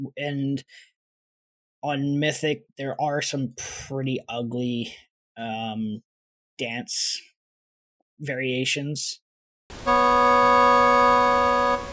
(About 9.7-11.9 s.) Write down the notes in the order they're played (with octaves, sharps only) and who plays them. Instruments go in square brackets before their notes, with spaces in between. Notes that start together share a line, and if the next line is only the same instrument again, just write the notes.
[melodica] B3 C#5